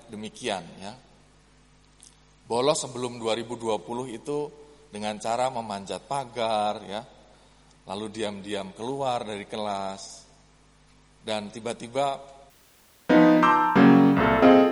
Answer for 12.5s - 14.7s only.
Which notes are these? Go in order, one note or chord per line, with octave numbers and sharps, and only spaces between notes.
F3 B3 D#4
A5 A#5 C6 D6 E6 G6
C#3 F#3 G3 A#3
C2 A#2 A4
C4 F4 G#4 A4 D#5 F5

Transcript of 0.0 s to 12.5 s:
demikian ya. Bolos sebelum 2020 itu dengan cara memanjat pagar ya. Lalu diam-diam keluar dari kelas dan tiba-tiba